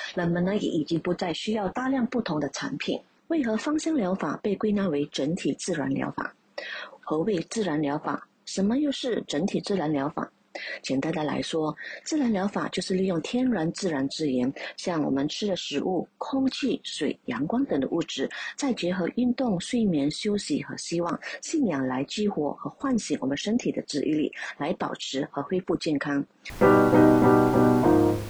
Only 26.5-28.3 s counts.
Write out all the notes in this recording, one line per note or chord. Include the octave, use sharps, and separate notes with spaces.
B2 G3 B3 D#4 G4
B2 G3 B3 D#4 G4
B2 G3 B3 D#4 G4
B2 G3 B3 D#4 G4
G#2 F3 A#3 D#4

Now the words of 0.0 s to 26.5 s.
人们呢也已经不再需要大量不同的产品。为何芳香疗法被归纳为整体自然疗法？何谓自然疗法？什么又是整体自然疗法？简单的来说，自然疗法就是利用天然自然资源，像我们吃的食物、空气、水、阳光等的物质，再结合运动、睡眠、休息和希望、信仰来激活和唤醒我们身体的治愈力，来保持和恢复健康。